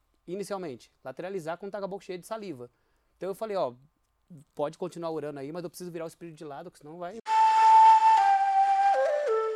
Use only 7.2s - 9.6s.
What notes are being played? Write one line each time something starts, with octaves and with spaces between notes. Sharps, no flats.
A5
G5
C5
E5
D5
A4